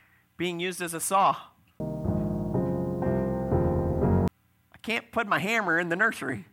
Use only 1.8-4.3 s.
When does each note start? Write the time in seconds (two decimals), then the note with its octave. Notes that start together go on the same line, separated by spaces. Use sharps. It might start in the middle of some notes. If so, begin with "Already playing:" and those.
Already playing: C2 C3 D#3 A#3 D#4
2.04 A#1 G#2 D#3
2.54 F#2 C#3 F3 G#3 C4
3.02 C2 C3 F3 C4
3.51 F1 D#2 C#3 F3 C4
4.00 F#1 F2 C#3 F#3 A#3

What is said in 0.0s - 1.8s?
being used as a saw.